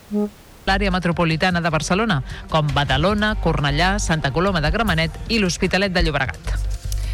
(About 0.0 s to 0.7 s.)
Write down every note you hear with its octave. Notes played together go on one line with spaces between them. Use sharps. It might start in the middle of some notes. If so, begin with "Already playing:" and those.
G#3